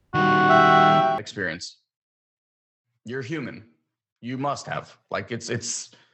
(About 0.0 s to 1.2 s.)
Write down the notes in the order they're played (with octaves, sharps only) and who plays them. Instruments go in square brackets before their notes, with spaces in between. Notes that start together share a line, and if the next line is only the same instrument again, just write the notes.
[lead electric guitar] D#3 G3 [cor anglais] F#4
[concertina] E5 [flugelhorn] G5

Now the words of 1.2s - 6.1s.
experience? You're human. You must have. Like it's it's